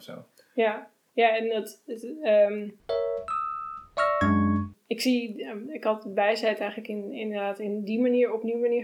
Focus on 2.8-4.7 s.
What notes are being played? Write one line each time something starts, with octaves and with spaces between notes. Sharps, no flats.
A#4 C#5 E5
D#6 E6
D5 E5 C#6 E6 F6 A#6
F#2 G#3 D4 C#6 G#6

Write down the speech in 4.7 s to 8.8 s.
ik zie, ehm, ik had wijsheid eigenlijk in, inderdaad in die manier, op die manier